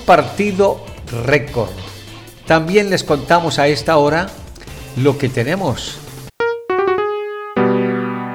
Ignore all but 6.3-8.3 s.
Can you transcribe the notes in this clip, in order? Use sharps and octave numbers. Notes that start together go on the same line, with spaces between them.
A#4
F#4
G4
F#4
G#4
B2 G3 B3